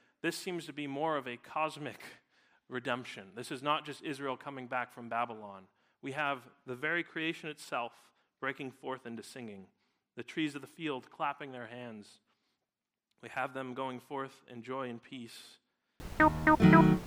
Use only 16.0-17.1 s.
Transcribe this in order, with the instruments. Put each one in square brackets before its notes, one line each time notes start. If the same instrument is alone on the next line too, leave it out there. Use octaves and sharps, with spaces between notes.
[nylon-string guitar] D#2 [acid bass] D#4
[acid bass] D#4
[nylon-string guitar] D#3 F#3 A3
[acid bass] E4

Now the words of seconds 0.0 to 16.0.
this seems to be more of a cosmic redemption. This is not just Israel coming back from Babylon. We have the very creation itself breaking forth into singing, the trees of the field clapping their hands, we have them going forth in joy and peace.